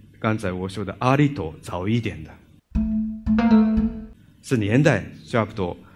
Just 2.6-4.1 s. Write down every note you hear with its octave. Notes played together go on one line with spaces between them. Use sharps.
A3
A3
A#3
A3
A#3